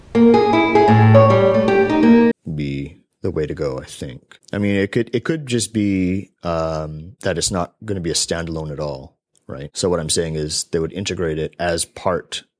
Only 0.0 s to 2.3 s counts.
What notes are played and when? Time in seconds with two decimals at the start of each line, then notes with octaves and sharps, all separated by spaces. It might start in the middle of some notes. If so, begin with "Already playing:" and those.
0.15 A#3
0.34 G#4
0.53 E4
0.75 G#4
0.88 A2
1.14 C#5
1.30 G3
1.54 A3
1.68 G4
1.90 D#4
2.03 A#3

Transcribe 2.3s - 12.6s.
be the way to go. I think. I mean, it could it could just be um, that it's not going to be a standalone at all, right? So what I'm saying is they would integrate it as part